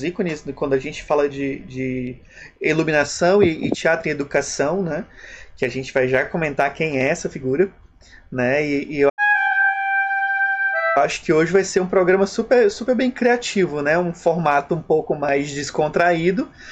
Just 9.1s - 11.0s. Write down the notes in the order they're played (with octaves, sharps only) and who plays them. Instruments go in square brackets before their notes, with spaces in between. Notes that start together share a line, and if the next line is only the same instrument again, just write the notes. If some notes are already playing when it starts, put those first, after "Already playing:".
[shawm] G#5
G5
G5
E5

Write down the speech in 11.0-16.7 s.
acho que hoje vai ser um programa super, super bem criativo, né? Um formato um pouco mais descontraído,